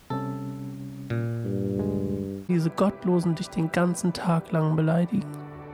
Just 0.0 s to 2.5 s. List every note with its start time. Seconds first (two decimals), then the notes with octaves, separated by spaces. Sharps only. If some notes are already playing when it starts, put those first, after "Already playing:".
0.10 C3 G3 C#4 A4
1.10 A#2
1.45 G2
1.76 D#2 D3 G#3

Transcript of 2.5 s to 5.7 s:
diese Gottlosen dich den ganzen Tag lang beleidigen.